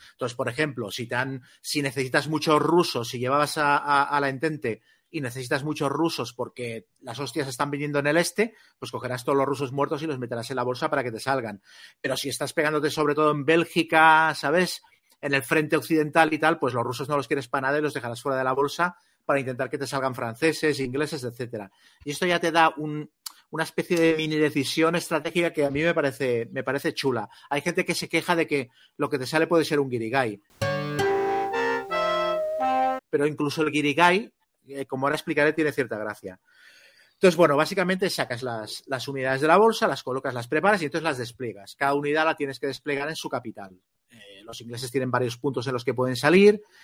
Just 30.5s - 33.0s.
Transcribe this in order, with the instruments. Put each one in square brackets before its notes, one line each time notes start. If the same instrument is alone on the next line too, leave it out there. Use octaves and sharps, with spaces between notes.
[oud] D3 C#5
[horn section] A2 C#3 F#3 [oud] G4
[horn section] C3 A#4 A5
[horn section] F3 E5 [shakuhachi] D#5
[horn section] C4 [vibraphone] G5